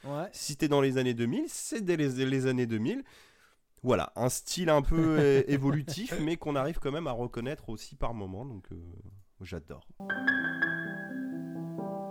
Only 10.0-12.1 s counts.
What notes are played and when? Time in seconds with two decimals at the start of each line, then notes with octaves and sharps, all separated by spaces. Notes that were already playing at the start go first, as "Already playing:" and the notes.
Already playing: G3
10.10 G6
10.15 C4
10.27 G#6
10.38 E3
10.44 G6
10.62 E3 G#6
10.85 G3
11.09 C4
11.32 E3
11.55 E3
11.78 G3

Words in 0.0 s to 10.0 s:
Ouais. Si t'es dans les années 2000, c'est dès les, les années 2000. Voilà, un style un peu évolutif, mais qu'on arrive quand même à reconnaître aussi par moment. Donc, euh, j'adore.